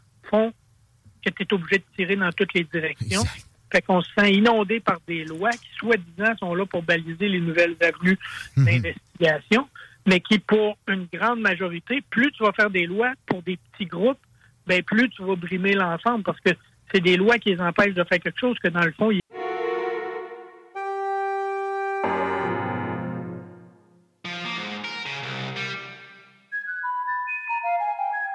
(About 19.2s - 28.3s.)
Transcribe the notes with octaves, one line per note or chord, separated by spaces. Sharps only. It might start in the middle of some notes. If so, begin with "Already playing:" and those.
F4 F#4 A4 A#4
G4 G5
F#2
G#2 B2 F3
F3
A#3
G#2
A#4
C#3
C2
G3
G#6
F#6
B5
A6
D#7
A#5
F5
G#5
G5
G#6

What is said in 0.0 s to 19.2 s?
font que tu es obligé de tirer dans toutes les directions. Fait qu'on se sent inondé par des lois qui, soi-disant, sont là pour baliser les nouvelles avenues mm-hmm. d'investigation, mais qui, pour une grande majorité, plus tu vas faire des lois pour des petits groupes, ben plus tu vas brimer l'ensemble parce que c'est des lois qui les empêchent de faire quelque chose que dans le fond, ils